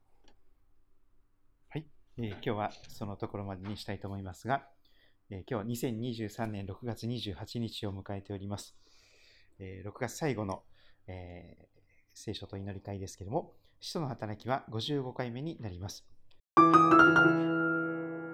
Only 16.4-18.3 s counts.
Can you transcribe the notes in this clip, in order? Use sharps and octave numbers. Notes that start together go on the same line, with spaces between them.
E3 D6
E3 D#6
E3 E6
F6
E3
F6
E3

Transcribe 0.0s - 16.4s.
はい、えー、今日はそのところまでにしたいと思いますが、今日は2023年6月28日を迎えております。え6月最後の、え 聖書と祈り会ですけれども、使徒の働きは55回目になります。